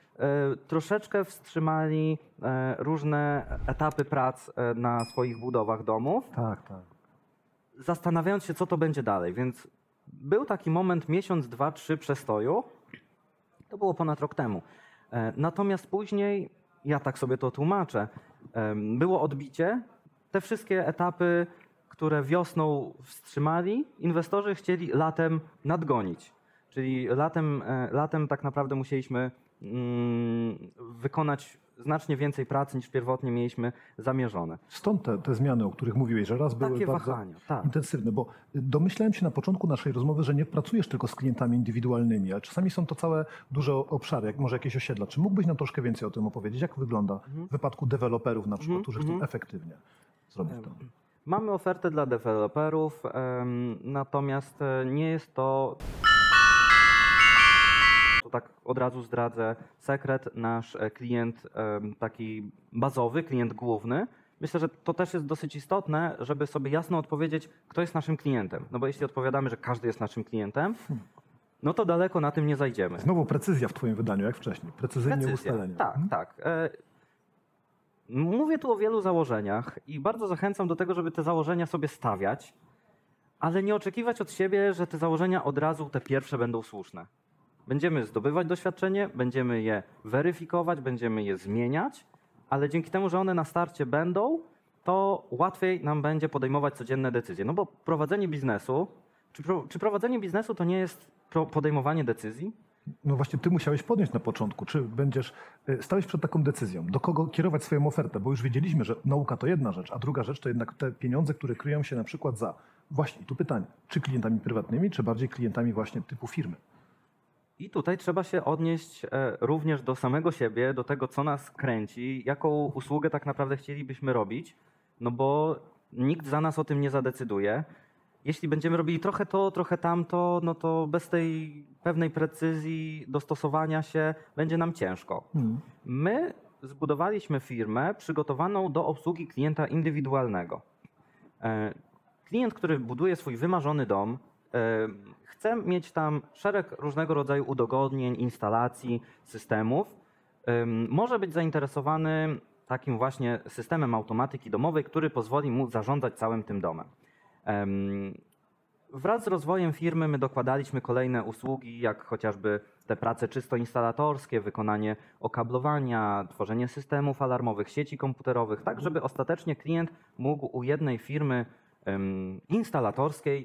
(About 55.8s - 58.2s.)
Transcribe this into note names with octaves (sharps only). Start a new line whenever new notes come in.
E6 F6 A6 F#7
C#6 D6 F#6 A#6 E7
D6 E6 G#6 B6 C7
E6 C7 C#7 F7
C#6 D6 C7 D7 G7
C#6 B6